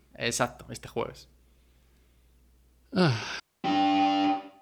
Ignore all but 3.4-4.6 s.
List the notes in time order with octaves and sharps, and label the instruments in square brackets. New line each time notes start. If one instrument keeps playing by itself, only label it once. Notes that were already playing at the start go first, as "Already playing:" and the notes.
[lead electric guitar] D4 G4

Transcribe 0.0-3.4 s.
Exacto, este jueves. Ah,